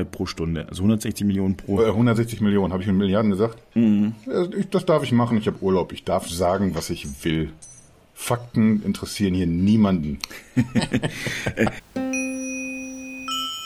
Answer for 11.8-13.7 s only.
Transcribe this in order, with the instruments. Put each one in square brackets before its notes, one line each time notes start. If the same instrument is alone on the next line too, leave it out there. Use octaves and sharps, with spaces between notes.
[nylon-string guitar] C4
[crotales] D#7
E6 F#7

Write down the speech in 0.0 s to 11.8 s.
pro Stunde, also 160 Millionen pro. Äh, 160 Millionen, habe ich mit Milliarden gesagt? Mhm. Das darf ich machen, ich habe Urlaub, ich darf sagen, was ich will. Fakten interessieren hier niemanden. Äh,